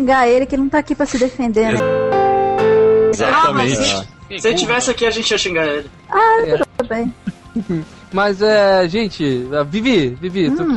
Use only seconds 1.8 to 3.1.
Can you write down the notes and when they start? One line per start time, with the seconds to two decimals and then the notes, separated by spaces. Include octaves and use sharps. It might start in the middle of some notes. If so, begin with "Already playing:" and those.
Already playing: A2 E3 C4 E4 C5
2.12 G4
2.58 A2 E3 A3 C4 A4